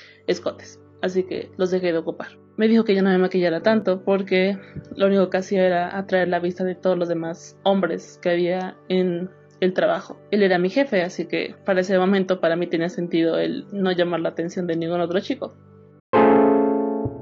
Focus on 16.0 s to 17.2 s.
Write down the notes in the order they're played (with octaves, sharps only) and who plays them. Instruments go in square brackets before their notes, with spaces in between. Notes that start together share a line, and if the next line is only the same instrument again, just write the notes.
[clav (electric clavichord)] A3 C#4 F4 G#4 A4 C5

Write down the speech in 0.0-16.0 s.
escotes, así que los dejé de ocupar. Me dijo que ya no me maquillara tanto porque lo único que hacía era atraer la vista de todos los demás hombres que había en el trabajo. Él era mi jefe, así que para ese momento para mí tenía sentido el no llamar la atención de ningún otro chico.